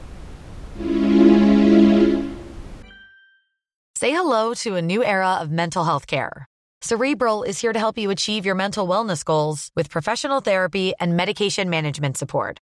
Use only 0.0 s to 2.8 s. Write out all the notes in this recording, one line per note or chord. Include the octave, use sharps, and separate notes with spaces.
G#3 C#4 E4 F4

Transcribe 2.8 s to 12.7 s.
Say hello to a new era of mental health care. Cerebral is here to help you achieve your mental wellness goals with professional therapy and medication management support.